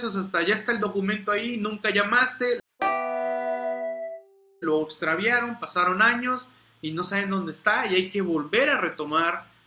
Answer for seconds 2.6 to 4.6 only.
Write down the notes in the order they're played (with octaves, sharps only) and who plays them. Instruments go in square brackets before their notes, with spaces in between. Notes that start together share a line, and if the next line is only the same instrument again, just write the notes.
[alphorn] B3 [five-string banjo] G4 [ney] E5